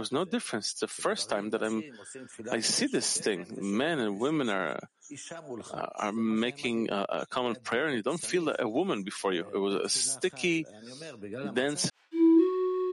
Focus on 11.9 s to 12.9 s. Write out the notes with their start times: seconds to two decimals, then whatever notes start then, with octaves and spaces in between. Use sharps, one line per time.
12.12 E4
12.37 F#4